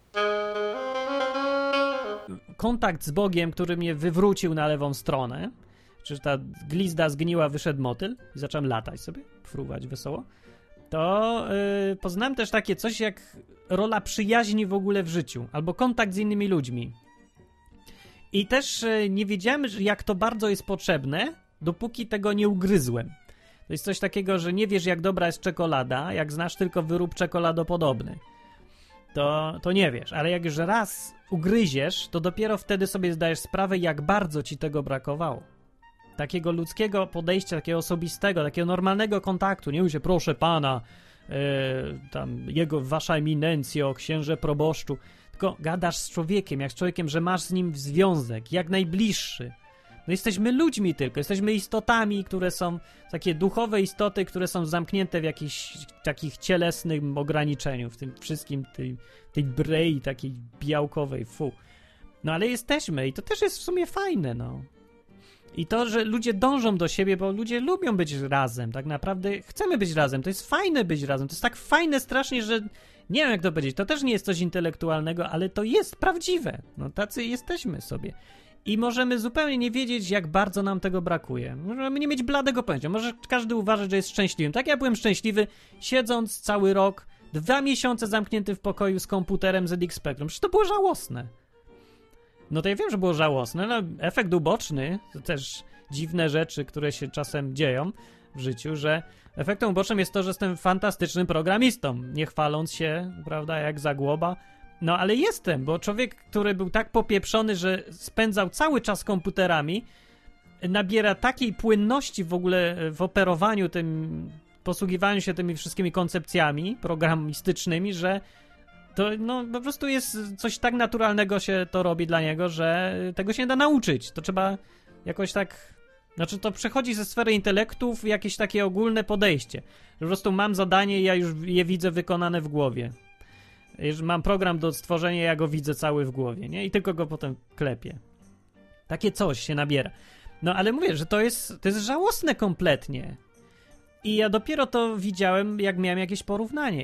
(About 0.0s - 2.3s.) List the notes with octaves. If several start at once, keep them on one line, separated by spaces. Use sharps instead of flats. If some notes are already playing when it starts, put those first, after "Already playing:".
G#3
G#3
C4
C4
C#4
C4
C#4
C#4
C4
G#3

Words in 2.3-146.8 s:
kontakt z Bogiem, który mnie wywrócił na lewą stronę, że ta glizda zgniła, wyszedł motyl i zacząłem latać sobie, fruwać wesoło, to e, poznałem też takie coś jak rola przyjaźni w ogóle w życiu, albo kontakt z innymi ludźmi. I też e, nie wiedziałem, jak to bardzo jest potrzebne, dopóki tego nie ugryzłem. To jest coś takiego, że nie wiesz, jak dobra jest czekolada, jak znasz tylko wyrób czekoladopodobny. To, to nie wiesz, ale jak już raz ugryziesz, to dopiero wtedy sobie zdajesz sprawę, jak bardzo ci tego brakowało. Takiego ludzkiego podejścia, takiego osobistego, takiego normalnego kontaktu. Nie mówię, proszę pana, yy, tam jego wasza eminencjo, księże proboszczu, tylko gadasz z człowiekiem, jak z człowiekiem, że masz z nim związek, jak najbliższy. No jesteśmy ludźmi tylko, jesteśmy istotami, które są takie duchowe istoty, które są zamknięte w jakichś takich cielesnym ograniczeniu, w tym wszystkim, tej, tej brei takiej białkowej, fu. No ale jesteśmy i to też jest w sumie fajne, no. I to, że ludzie dążą do siebie, bo ludzie lubią być razem, tak naprawdę chcemy być razem, to jest fajne być razem, to jest tak fajne strasznie, że nie wiem jak to powiedzieć, to też nie jest coś intelektualnego, ale to jest prawdziwe, no tacy jesteśmy sobie i możemy zupełnie nie wiedzieć, jak bardzo nam tego brakuje. Możemy nie mieć bladego pojęcia. Może każdy uważać, że jest szczęśliwym. Tak, ja byłem szczęśliwy, siedząc cały rok, dwa miesiące zamknięty w pokoju z komputerem ZX Spectrum. Przecież to było żałosne. No to ja wiem, że było żałosne, no efekt uboczny, to też dziwne rzeczy, które się czasem dzieją w życiu, że efektem ubocznym jest to, że jestem fantastycznym programistą, nie chwaląc się, prawda, jak zagłoba, no ale jestem, bo człowiek, który był tak popieprzony, że spędzał cały czas komputerami, nabiera takiej płynności w ogóle w operowaniu tym, posługiwaniu się tymi wszystkimi koncepcjami programistycznymi, że to no, po prostu jest coś tak naturalnego się to robi dla niego, że tego się nie da nauczyć. To trzeba jakoś tak. Znaczy, to przechodzi ze sfery intelektu w jakieś takie ogólne podejście. Po prostu mam zadanie i ja już je widzę wykonane w głowie. Mam program do stworzenia, ja go widzę cały w głowie, nie? I tylko go potem klepię. Takie coś się nabiera. No ale mówię, że to jest, to jest żałosne kompletnie. I ja dopiero to widziałem, jak miałem jakieś porównanie.